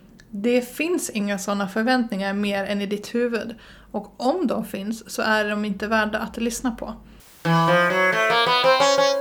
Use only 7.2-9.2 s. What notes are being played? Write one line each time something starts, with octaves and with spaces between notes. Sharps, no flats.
E3
F3
F#3
A3
A#3
B3
C4
C#4
C#4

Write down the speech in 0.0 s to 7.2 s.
Det finns inga sådana förväntningar mer än i ditt huvud. Och om de finns så är de inte värda att lyssna på.